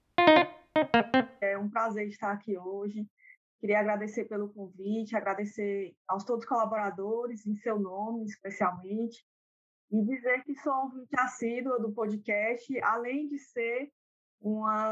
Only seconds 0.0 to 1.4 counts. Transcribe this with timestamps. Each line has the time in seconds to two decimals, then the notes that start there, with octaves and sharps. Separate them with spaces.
0.18 F4
0.27 D#4
0.36 F4
0.76 D#4
0.94 A#3
1.14 C4